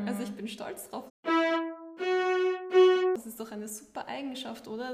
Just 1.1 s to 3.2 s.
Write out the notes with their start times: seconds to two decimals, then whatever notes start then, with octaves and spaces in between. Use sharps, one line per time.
1.26 E4
1.99 F#4
2.71 F#4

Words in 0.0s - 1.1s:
Mhm. Also ich bin stolz drauf.